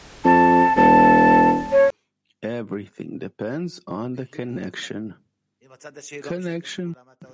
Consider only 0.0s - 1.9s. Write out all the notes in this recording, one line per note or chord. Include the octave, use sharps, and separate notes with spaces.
F2 A5
E1 A5
C#5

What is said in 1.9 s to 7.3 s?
everything depends on the connection. Connection.